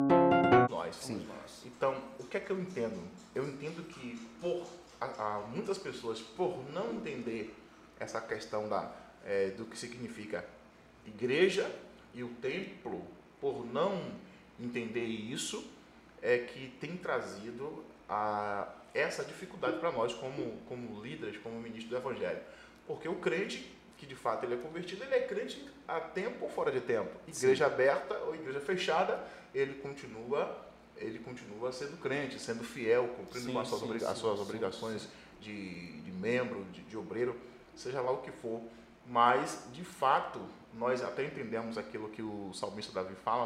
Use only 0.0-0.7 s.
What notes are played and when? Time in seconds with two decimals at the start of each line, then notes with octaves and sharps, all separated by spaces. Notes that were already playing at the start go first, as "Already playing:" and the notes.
Already playing: C#3
0.10 F3 E5
0.31 F5
0.43 F5
0.52 B2 F#5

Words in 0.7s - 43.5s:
nós. Somos nós. Então, o que é que eu entendo? Eu entendo que por a, a muitas pessoas, por não entender essa questão da, é, do que significa igreja e o templo, por não entender isso, é que tem trazido a, essa dificuldade para nós como, como líderes, como ministros do Evangelho. Porque o crente que de fato ele é convertido, ele é crente a tempo ou fora de tempo. Igreja Sim. aberta ou igreja fechada, ele continua ele continua sendo crente, sendo fiel, cumprindo sim, as suas, sim, obriga sim, suas obrigações de, de membro, de, de obreiro, seja lá o que for. Mas, de fato, nós até entendemos aquilo que o salmista Davi fala